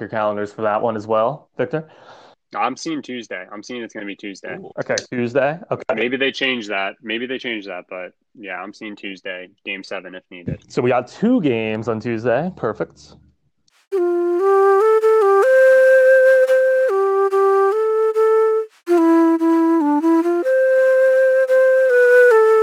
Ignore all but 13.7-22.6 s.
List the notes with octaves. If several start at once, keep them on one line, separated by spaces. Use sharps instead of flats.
G4
F4
G4
A4
A4
G4
C5
C5
G4
G4
A4
A4
F4
E4
E4
D4
E4
F4
C5
C5
B4
A4